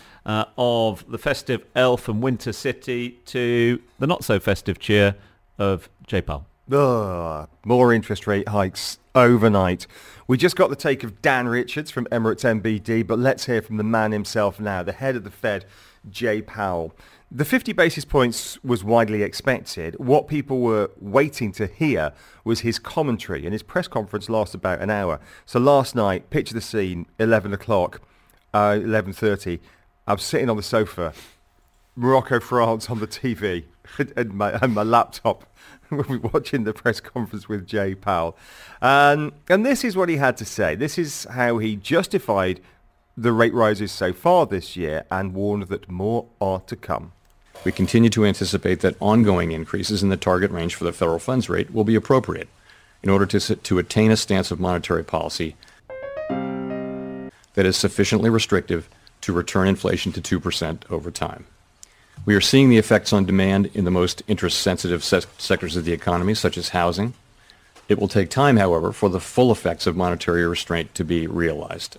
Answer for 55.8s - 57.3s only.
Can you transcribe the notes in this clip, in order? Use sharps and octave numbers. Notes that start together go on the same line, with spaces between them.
C5
C#5
D#5
C3 G3 C4 F5
D#5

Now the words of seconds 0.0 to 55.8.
uh, of the festive elf and winter city to the not so festive cheer of Jay Powell. Ugh, more interest rate hikes overnight. We just got the take of Dan Richards from Emirates NBD, but let's hear from the man himself now, the head of the Fed, Jay Powell. The 50 basis points was widely expected. What people were waiting to hear was his commentary, and his press conference lasted about an hour. So last night, picture the scene, 11 o'clock, uh, 11.30, I'm sitting on the sofa, Morocco, France on the TV, and my, and my laptop, watching the press conference with Jay Powell. Um, and this is what he had to say. This is how he justified the rate rises so far this year and warned that more are to come. We continue to anticipate that ongoing increases in the target range for the federal funds rate will be appropriate in order to, to attain a stance of monetary policy